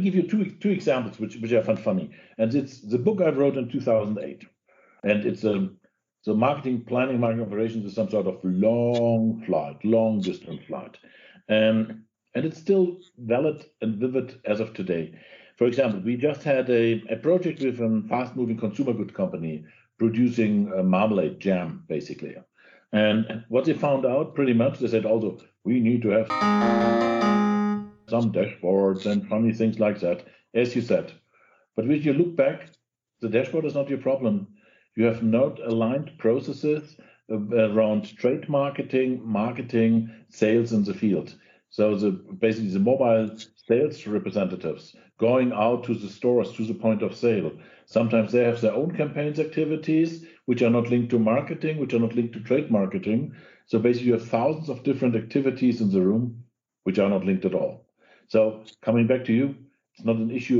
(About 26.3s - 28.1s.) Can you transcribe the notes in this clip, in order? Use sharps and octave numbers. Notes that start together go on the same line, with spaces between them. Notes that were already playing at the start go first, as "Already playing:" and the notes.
Already playing: C4 D#4
G#3
A#2
A#2
C4
G#3